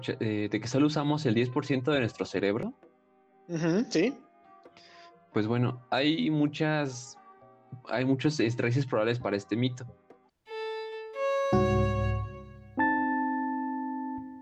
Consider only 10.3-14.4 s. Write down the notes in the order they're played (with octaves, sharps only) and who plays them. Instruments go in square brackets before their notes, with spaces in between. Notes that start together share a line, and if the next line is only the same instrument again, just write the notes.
[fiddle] A4
C#5
[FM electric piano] C2 G#2 F#4
[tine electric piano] C4 D#4 A5 A6